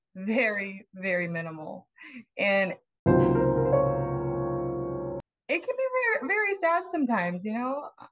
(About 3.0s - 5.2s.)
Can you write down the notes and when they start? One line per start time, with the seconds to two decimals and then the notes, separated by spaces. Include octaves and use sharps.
3.06 C#2 C3 D#3 F#3 A#3 C5
3.35 A#4
3.40 C5
3.57 A#4
3.65 C5
3.73 C#5